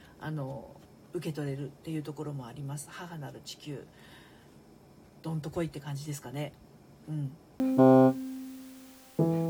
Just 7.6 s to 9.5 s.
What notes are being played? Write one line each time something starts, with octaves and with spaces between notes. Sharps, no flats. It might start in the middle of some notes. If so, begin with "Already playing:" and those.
Already playing: C4
C3
E3